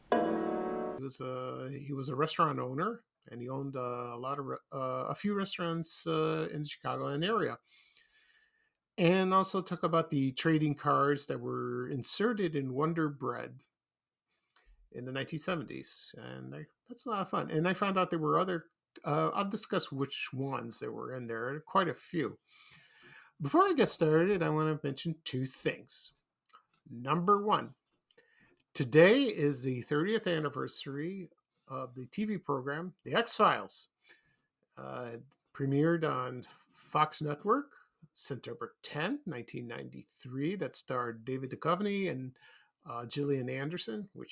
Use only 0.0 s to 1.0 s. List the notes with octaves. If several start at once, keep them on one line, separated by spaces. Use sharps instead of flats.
D2 A#2 E3 F#3 A3 A#3 D#4 B4